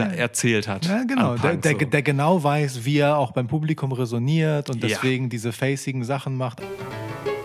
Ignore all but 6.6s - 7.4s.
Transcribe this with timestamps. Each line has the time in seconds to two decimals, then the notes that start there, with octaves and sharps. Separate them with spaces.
6.61 G3 G4
6.79 F#2 C3
6.91 A2 E4
7.08 C#3 E3
7.26 G#4 C#5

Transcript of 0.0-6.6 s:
erzählt hat. Ja, genau. An Der, Punk, der, so. der genau weiß, wie er auch beim Publikum resoniert und Ja. deswegen diese facigen Sachen macht.